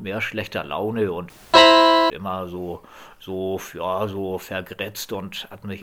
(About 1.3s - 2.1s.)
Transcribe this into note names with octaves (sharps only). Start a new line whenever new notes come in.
E4 C5 A#5 B5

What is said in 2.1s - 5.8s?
immer so, so, ja, so vergrätzt und hat mich